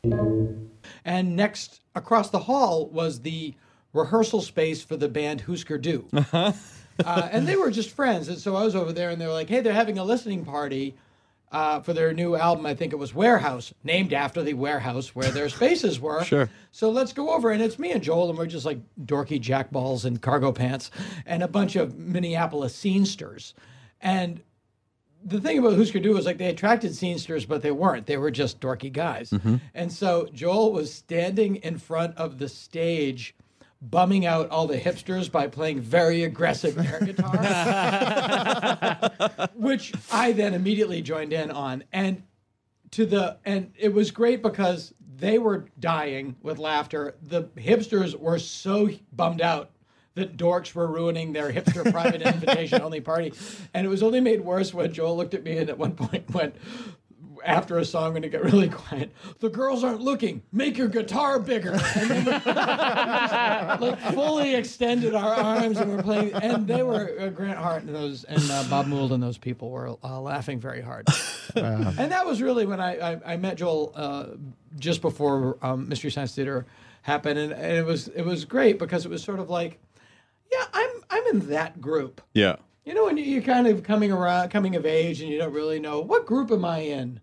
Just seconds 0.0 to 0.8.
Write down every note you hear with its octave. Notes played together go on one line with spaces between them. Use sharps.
A#2
G#3
A2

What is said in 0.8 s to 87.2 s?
And next, across the hall, was the rehearsal space for the band Husker Du. Uh, and they were just friends. And so I was over there and they were like, hey, they're having a listening party uh, for their new album. I think it was Warehouse, named after the warehouse where their spaces were. Sure. So let's go over. And it's me and Joel, and we're just like dorky jackballs in cargo pants and a bunch of Minneapolis scenesters. And the thing about Husker Du was like they attracted scenesters, but they weren't. They were just dorky guys. And so Joel was standing in front of the stage, bumming out all the hipsters by playing very aggressive air guitar, which I then immediately joined in on. And to the and it was great because they were dying with laughter. The hipsters were so bummed out that dorks were ruining their hipster private invitation only party. And it was only made worse when Joel looked at me and at one point went after a song when it got really quiet, the girls aren't looking. Make your guitar bigger. And then we, like fully extended our arms and we're playing. And they were uh, Grant Hart and those and uh, Bob Mould and those people were uh, laughing very hard. And that was really when I I, I met Joel uh, just before um, Mystery Science Theater happened, and, and it was it was great because it was sort of like, yeah, I'm I'm in that group. Yeah. You know, when you're kind of coming around, coming of age, and you don't really know what group am I in.